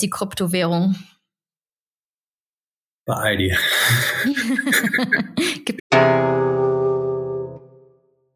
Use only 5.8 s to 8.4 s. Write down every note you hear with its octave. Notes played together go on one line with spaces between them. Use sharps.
E2 C3 G4 G#4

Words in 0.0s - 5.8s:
die Kryptowährung? Bei Aldi. Gibt